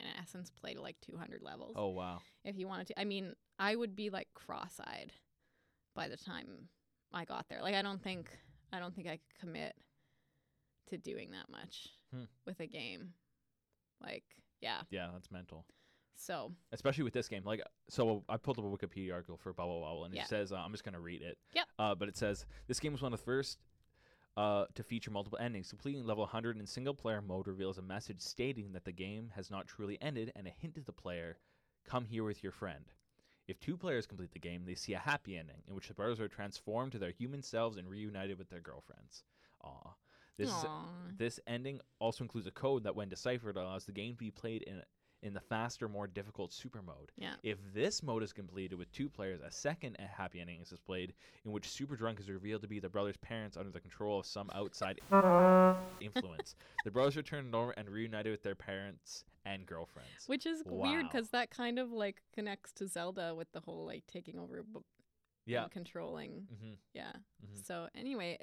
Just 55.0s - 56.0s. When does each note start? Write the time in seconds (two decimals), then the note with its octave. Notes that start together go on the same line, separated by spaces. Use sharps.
55.12 G3
55.22 F#3
55.30 F3
55.40 F#3